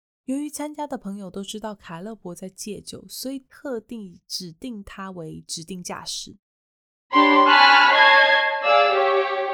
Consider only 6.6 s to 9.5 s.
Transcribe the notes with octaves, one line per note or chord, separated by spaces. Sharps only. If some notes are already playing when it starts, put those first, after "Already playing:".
D4 G4 C#5 B5 C6
G#5 A5 B5 C#6 F6 F#6
C#5 D#5 A5 G#6 C7
G#4 D5 F5 E6
G4 C#5